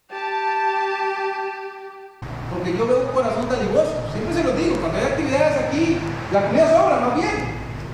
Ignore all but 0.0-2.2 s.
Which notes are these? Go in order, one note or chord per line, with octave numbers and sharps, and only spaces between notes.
G4 A5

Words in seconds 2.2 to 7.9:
porque yo veo un corazón dadivoso. Siempre se los digo, cuando hay actividades aquí, la comida sobra, más bien.